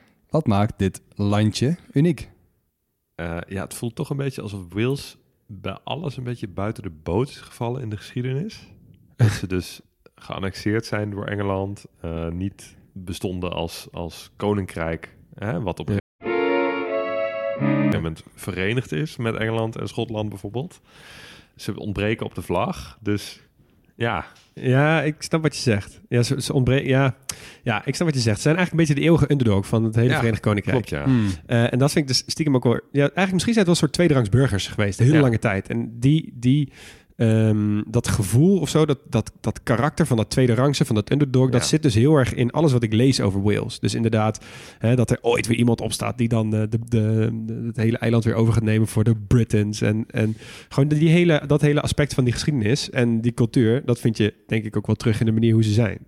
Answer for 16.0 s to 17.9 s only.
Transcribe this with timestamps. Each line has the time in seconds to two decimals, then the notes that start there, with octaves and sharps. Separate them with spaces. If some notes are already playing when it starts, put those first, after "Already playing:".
16.24 C#4 F4 A4 A#4 C#5
16.87 C#5 E5
17.59 C#3 G#3 D4 D#4